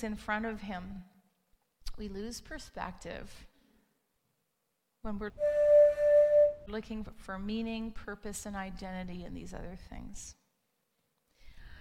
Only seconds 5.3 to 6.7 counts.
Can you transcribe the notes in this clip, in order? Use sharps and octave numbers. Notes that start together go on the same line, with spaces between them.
D5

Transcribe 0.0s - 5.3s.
in front of Him, we lose perspective when we're